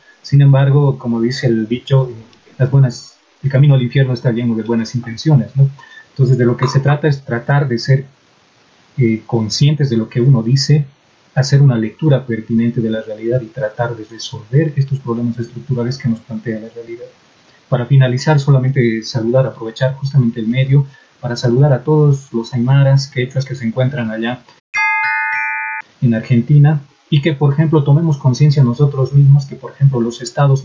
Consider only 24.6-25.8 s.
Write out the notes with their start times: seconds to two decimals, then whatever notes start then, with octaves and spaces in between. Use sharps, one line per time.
24.74 A5 D#6 G#6 C7 D#7
25.03 F#6 A6 A#6
25.32 B6 D7